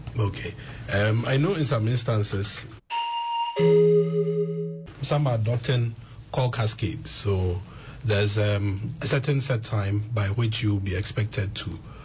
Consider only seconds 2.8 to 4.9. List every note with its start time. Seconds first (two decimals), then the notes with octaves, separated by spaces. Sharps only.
2.91 A#5
3.56 E3 G#4 C#5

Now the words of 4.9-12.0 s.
some are adopting call cascades. So there's um, a certain set time by which you'll be expected to